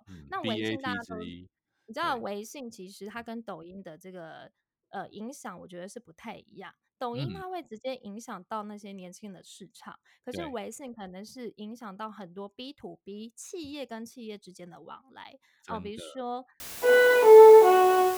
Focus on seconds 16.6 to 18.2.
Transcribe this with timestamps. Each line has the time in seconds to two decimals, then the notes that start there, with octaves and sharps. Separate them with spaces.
16.84 B4
17.25 A4
17.64 F#4